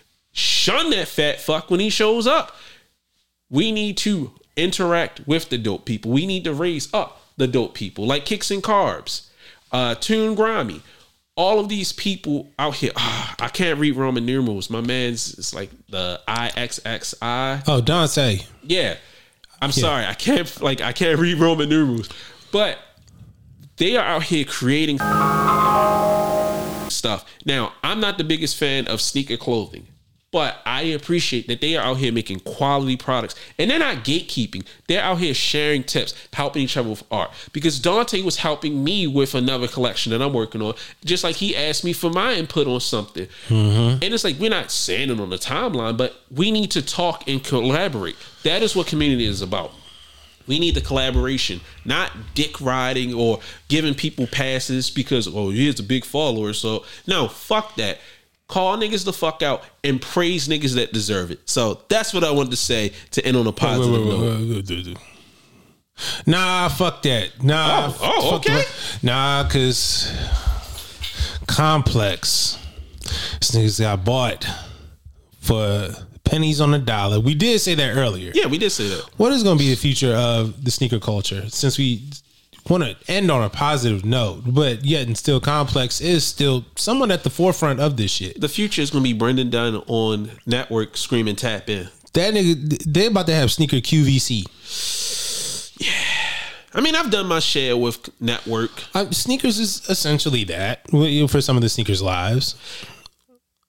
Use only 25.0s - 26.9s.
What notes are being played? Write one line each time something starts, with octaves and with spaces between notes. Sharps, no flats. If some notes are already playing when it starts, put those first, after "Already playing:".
Already playing: D#3 G#3 F5 G#5 D#6 G6
D#6
C#6 F6
C#6
C6 D#6
G#5
D#5 G5
D#5
D#5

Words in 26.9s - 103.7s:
stuff. Now, I'm not the biggest fan of sneaker clothing, but I appreciate that they are out here making quality products. And they're not gatekeeping. They're out here sharing tips, helping each other with art. Because Dante was helping me with another collection that I'm working on, just like he asked me for my input on something. Mm-hmm. And it's like we're not it on the timeline, but we need to talk and collaborate. That is what community is about. We need the collaboration, not dick riding or giving people passes because oh here's a big follower. So no, fuck that. Call niggas the fuck out and praise niggas that deserve it. So that's what I wanted to say to end on a positive wait, wait, note. wait, wait. Nah, fuck that. Nah, Oh, oh, fuck okay. Nah, cause complex. This niggas got bought for pennies on the dollar. We did say that earlier. Yeah, we did say that. What is going to be the future of the sneaker culture? Since we want to end on a positive note, but yet and still, complex is still someone at the forefront of this shit. The future is gonna be Brendan Dunne on network screaming tap in. That nigga, they about to have sneaker QVC. Yeah. I mean, I've done my share with network. Uh, sneakers is essentially that well, you know, for some of the sneakers lives.